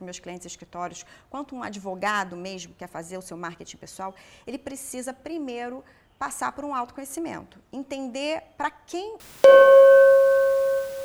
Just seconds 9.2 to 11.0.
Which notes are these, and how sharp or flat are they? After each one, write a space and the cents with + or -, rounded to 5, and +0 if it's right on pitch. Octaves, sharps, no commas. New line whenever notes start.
C#5 -35